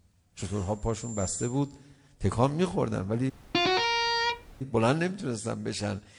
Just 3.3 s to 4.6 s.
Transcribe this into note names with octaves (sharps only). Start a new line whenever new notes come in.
F4
F#4
A#4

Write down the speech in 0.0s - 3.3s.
شترها پاشون بسته بود تکان میخوردن ولی